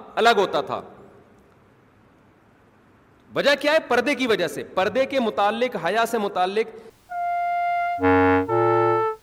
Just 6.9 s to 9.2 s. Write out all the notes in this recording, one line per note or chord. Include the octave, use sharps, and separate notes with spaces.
F5
F#2
A#2 A4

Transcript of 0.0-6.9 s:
الگ ہوتا تھا وجہ کیا ہے پردے کی وجہ سے پردے کے متعلق حیا سے متعلق